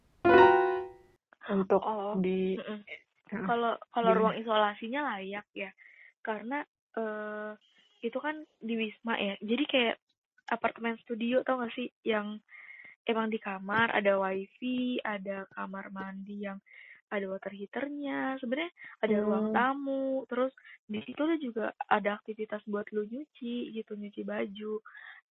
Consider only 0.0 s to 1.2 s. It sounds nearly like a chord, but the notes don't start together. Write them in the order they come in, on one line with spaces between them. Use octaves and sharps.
F4 B4 F#4 A#5 G5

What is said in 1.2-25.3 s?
untuk oh di kalau kalau Gimana? ruang isolasinya layak ya. Karena eh itu kan di wisma ya. Jadi kayak apartemen studio tau gak sih? Yang emang di kamar ada wifi ada kamar mandi yang ada water heaternya sebenarnya ada ruang Hmm. tamu terus di situ tuh juga ada aktivitas buat lu nyuci gitu nyuci baju